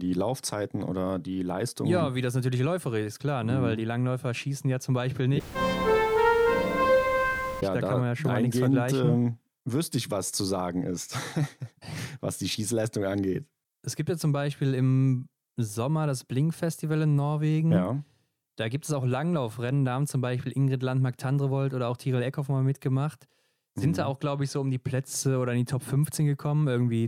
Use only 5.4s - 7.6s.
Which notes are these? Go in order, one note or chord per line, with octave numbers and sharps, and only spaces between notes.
D2 C3 F#3 A3 C4 C5
A4
A#4
A1 G2 F#3 A3 D4 C5
C5
C5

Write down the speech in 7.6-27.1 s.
Ja, da, da, kann man ja schon einiges vergleichen. Ähm, wüsste ich, was zu sagen ist, was die Schießleistung angeht. Es gibt ja zum Beispiel im Sommer das Blink-Festival in Norwegen. Ja. Da gibt es auch Langlaufrennen. Da haben zum Beispiel Ingrid Landmark-Tandrevold oder auch Tirol Eckhoff mal mitgemacht. Sind mhm. sie auch, glaube ich, so um die Plätze oder in die Top 15 gekommen, irgendwie